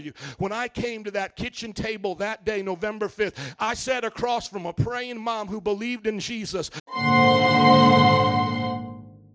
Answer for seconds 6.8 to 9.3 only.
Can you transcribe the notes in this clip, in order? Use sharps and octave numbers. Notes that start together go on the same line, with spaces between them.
G#1 A#2 D3 C5 F#5 C6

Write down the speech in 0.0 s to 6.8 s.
you. When I came to that kitchen table that day, November 5th, I sat across from a praying mom who believed in Jesus.